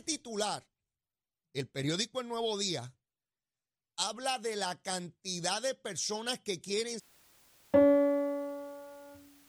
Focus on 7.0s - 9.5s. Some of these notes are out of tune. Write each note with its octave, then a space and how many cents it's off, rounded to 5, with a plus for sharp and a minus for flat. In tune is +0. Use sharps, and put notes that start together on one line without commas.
C#4 +45